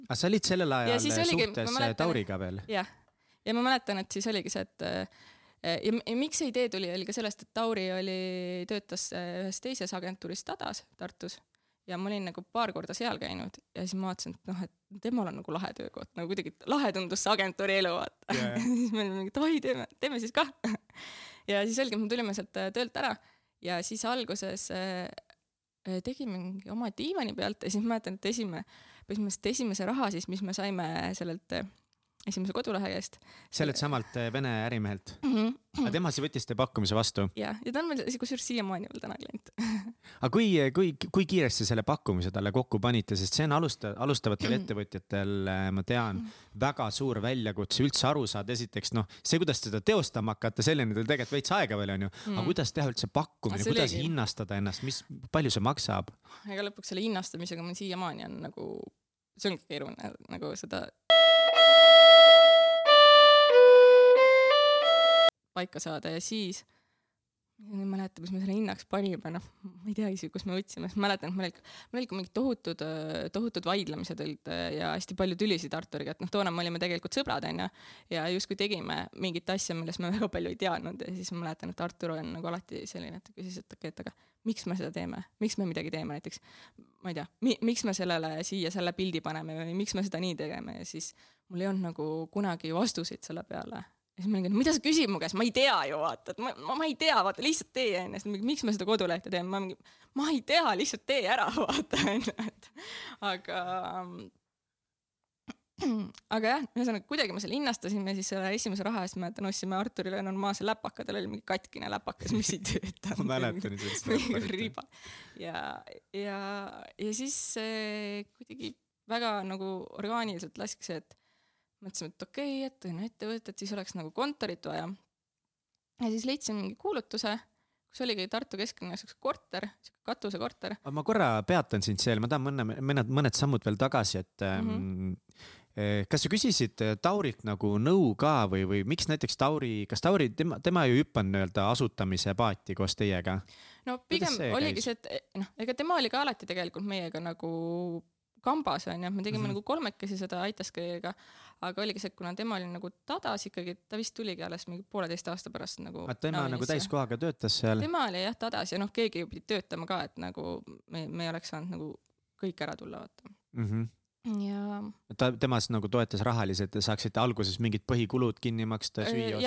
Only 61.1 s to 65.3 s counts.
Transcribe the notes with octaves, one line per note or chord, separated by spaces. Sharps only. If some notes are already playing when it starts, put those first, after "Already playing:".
Already playing: E5
E5
D5
B4
C5
D5
E5